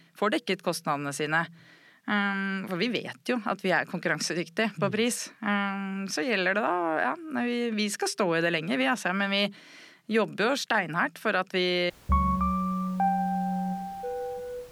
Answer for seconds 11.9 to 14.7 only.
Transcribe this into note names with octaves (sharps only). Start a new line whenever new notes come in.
C#2 F#3 C#6
D6
G5
B4